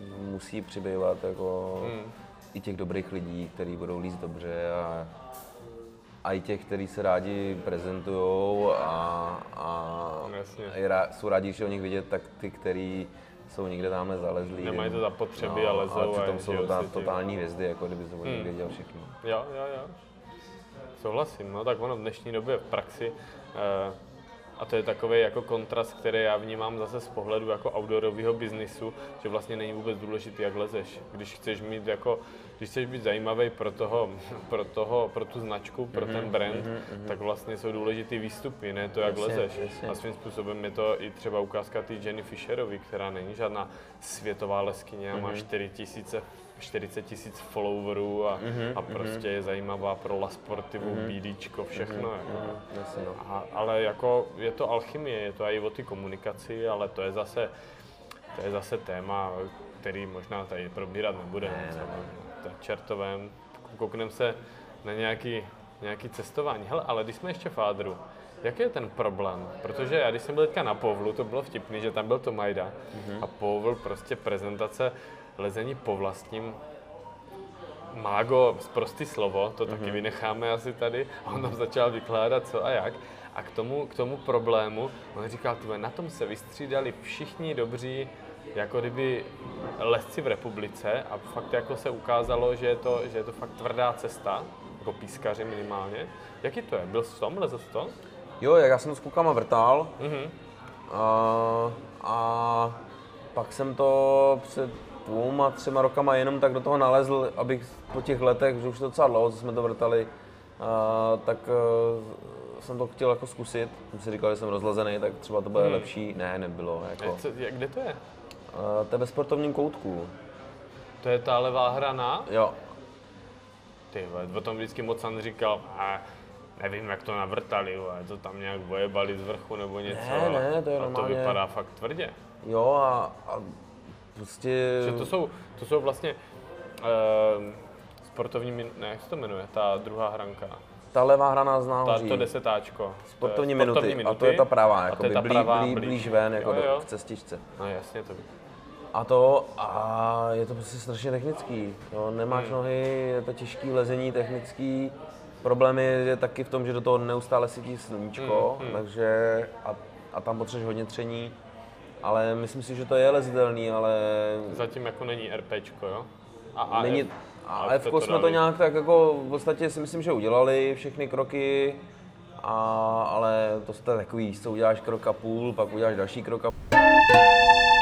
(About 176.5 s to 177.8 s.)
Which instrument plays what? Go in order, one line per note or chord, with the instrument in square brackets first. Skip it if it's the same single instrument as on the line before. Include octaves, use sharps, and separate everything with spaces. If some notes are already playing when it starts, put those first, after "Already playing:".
[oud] C#4 D#4 [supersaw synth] A5
[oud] B3 F4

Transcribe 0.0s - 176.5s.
musí přibývat jako mm. i těch dobrých lidí, kteří budou líst dobře a i těch, kteří se rádi prezentují a, a rá, jsou rádi, že o nich vidět, tak ty, kteří jsou někde tamhle zalezlí. Nemají to zapotřebí no, a lezou. Ale přitom jsou to totální hvězdy, jako kdyby se o nich hmm. věděl všechno. Jo, jo, jo. Souhlasím, no tak ono v dnešní době v praxi eh, a to je takový jako kontrast, který já vnímám zase z pohledu jako outdoorového biznisu, že vlastně není vůbec důležitý, jak lezeš. Když chceš mít jako, když chceš být zajímavý pro toho, pro toho, pro tu značku, pro mm-hmm, ten brand, mm-hmm. tak vlastně jsou důležitý výstupy, ne to, jak jasně, lezeš. Jasně. A svým způsobem je to i třeba ukázka té Jenny Fisherovi, která není žádná světová leskyně, mm-hmm. má 4 tisíce 40 tisíc followerů a, mm-hmm, a prostě mm-hmm. je zajímavá pro La Sportivu, mm-hmm. BDčko, všechno. Mm-hmm, jako. mm-hmm, a, ale jako je to alchymie, je to i o ty komunikaci, ale to je zase, to je zase téma, který možná tady probírat nebude. Ne, ne, ne. To je čertovém. Koukneme se na nějaký, nějaký cestování. Hele, ale když jsme ještě v Ádru, Jaký je ten problém? Protože já když jsem byl teďka na Povlu, to bylo vtipný, že tam byl Tomajda mm-hmm. a Povl prostě prezentace lezení po vlastním mágo, prostý slovo, to mm-hmm. taky mhm. vynecháme asi tady, a on tam začal vykládat co a jak. A k tomu, k tomu problému, on říkal, tyhle, na tom se vystřídali všichni dobří, jako kdyby lesci v republice a fakt jako se ukázalo, že je to, že je to fakt tvrdá cesta, jako pískaři minimálně. Jaký to je? Byl jsi tom, lezl to? Jo, já jsem to s klukama vrtal. Mm-hmm. A, a pak jsem to před dvouma, třema rokama jenom tak do toho nalezl, abych po těch letech, že už to docela dlouho, co jsme to vrtali, a, tak a, jsem to chtěl jako zkusit. Jsem si říkal, že jsem rozlezený, tak třeba to bude hmm. lepší. Ne, nebylo. Jako. Co, kde to je? A, to je ve sportovním koutku. To je ta levá hrana? Jo. Ty o tom vždycky Mocan říkal, a nevím, jak to navrtali, ale to tam nějak vojebali z vrchu nebo něco. Ne, ne, to je normálně... to vypadá fakt tvrdě. Jo a, a prostě... Že to jsou, to jsou vlastně uh, sportovní, ne, jak se to jmenuje, ta druhá hranka. Ta levá hrana z náhoří. Ta, to desetáčko. Sportovní, minuty. sportovní minuty. A to je ta pravá, jako by blí, blí, blíž ven, jako jo, jo. k cestičce. No jasně to. A to, a je to prostě strašně technický. Jo, nemáš hmm. nohy, je to těžký lezení, technický. Problém je, je taky v tom, že do toho neustále svítí sluníčko, hmm. Hmm. takže a, a tam potřebuješ hodně tření ale myslím si, že to je lezitelný, ale... Zatím jako není RPčko, jo? A AF, není, a F jsme to nějak tak jako v podstatě si myslím, že udělali všechny kroky, a, ale to je takový, co uděláš krok a půl, pak uděláš další krok a